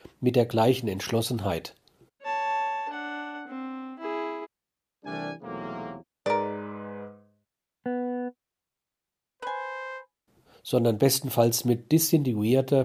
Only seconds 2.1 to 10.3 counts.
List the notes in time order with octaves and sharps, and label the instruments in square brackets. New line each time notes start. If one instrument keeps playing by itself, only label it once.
[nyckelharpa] C#5 A5
D4 F#5
C4
E4 G#4
[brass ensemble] C2 E3 G3 A3 D4 G#5
B1 E2 C3 F#3 A3 A#3
[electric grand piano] G#2 G#3 B4 [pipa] A#4 D5
[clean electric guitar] B3
[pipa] B4 G#5 [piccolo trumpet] C5